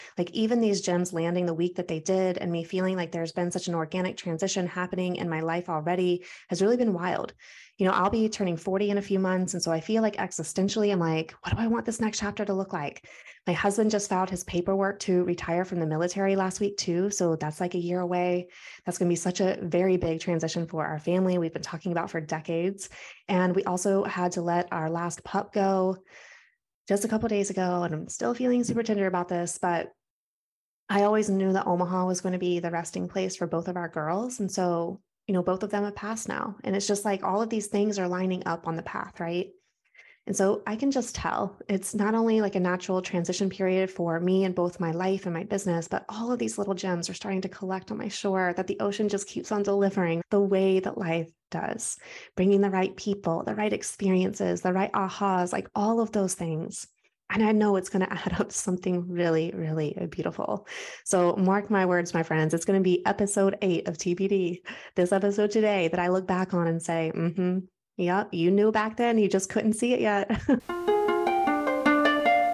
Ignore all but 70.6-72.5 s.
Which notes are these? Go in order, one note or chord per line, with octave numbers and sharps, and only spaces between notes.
F4
G#4
F4
G5
D4
C5
D4
D5
F5